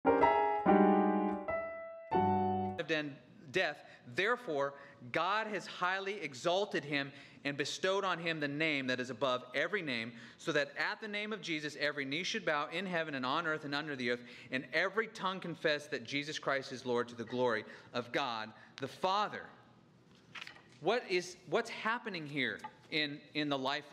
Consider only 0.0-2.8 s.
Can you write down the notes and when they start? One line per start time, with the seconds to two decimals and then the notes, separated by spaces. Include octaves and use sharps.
0.05 C#4 D4 G4 A#4 C5
0.21 G#4 E5 G#5 A#5
0.66 G3 G#3 D4 D#4 F#4 G4
1.48 E5
2.12 G2 F#4 F#5 A5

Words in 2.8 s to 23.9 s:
of death. Therefore, God has highly exalted him and bestowed on him the name that is above every name, so that at the name of Jesus every knee should bow in heaven and on earth and under the earth, and every tongue confess that Jesus Christ is Lord to the glory of God the Father. What is what's happening here in, in the life